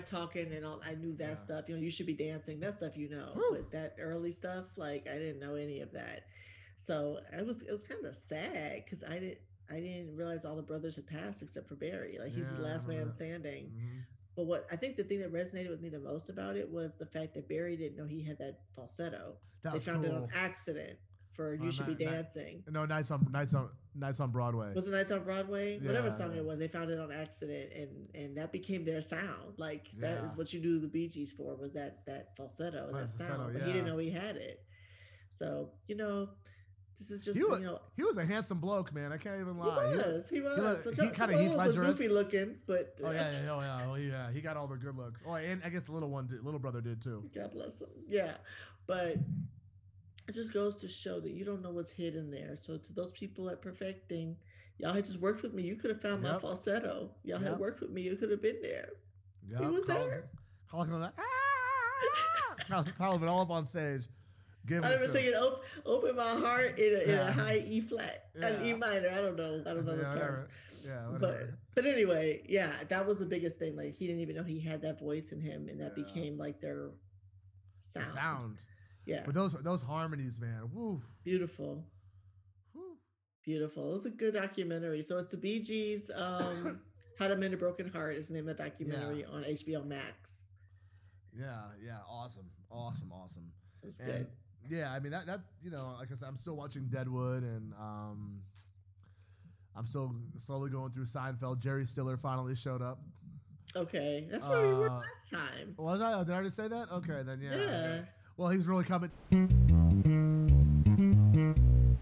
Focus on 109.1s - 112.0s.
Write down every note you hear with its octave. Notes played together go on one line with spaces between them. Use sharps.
F#3
B1
E2
G2
D#3
C#2
D2
G#2
G3
G#2
D#3
B1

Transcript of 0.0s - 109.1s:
jive talking and all, I knew that Yeah. stuff. You know, you should be dancing. That stuff you know, Whew. but that early stuff, like I didn't know any of that. So I was, it was kind of sad because I didn't, I didn't realize all the brothers had passed except for Barry. Like he's Yeah, the last man remember. standing. Mhm. But what I think the thing that resonated with me the most about it was the fact that Barry didn't know he had that falsetto. That they found it cool. on accident for "You Should ni- Be Dancing." No, nights on nights on nights on Broadway. Was it Nights on Broadway? Whatever song it was, they found it on accident, and and that became their sound. Like that is Yeah. what you do the Bee Gees for was that that falsetto, that Falsetto, sound. But he didn't know he had it. So you know, this is just He was, you know. he was a handsome bloke, man. I can't even lie. He- was, he was. look- So he don't- kinda don't Heath Ledger-esque. goofy looking, but Oh yeah, yeah, oh yeah, oh yeah. He got all the good looks. Oh, and I guess the little one, did, little brother did too. God bless him. Yeah, but it just goes to show that you don't know what's hidden there. So to those people at perfecting, y'all had just worked with me. You could have found my falsetto. Y'all Yep. had worked with me. You could have been there. Yeah, was Carl, there. Carl, Carl, ah! Carl, Carl all up on stage, giving I it remember singing "Open, Open My Heart" in a, in Yeah. a high E flat, an E minor. I don't know. I don't know the Yeah, terms. whatever. Yeah, But whatever. but anyway, yeah, that was the biggest thing. Like he didn't even know he had that voice in him, and that Yeah. became like their The sound. sound. Yeah, But those those harmonies, man. Woo. beautiful. Woo. Beautiful. It was a good documentary. So it's the Bee Gees. Um, How to Mend a Broken Heart is the name of the documentary on HBO Max. Yeah, yeah. Awesome. Awesome, awesome. It was And good. Yeah, I mean that that you know, like I said, I'm still watching Deadwood and um I'm still slowly going through Seinfeld. Jerry Stiller finally showed up. Okay, that's where we were uh, last time. Was I? Did I already say that? Okay, then yeah. Yeah. Well, he's really coming.